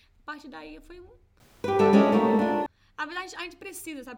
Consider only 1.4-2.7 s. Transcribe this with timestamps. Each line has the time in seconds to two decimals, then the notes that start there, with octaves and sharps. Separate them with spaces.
1.64 G4 B4
1.79 D3 G3 G4 A4 E5
1.93 G#3 C#4 D4 E4 F4
2.12 A3 A#3 D#4 F#4
2.39 D4 F4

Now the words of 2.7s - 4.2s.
A verdade, a gente precisa, sabe?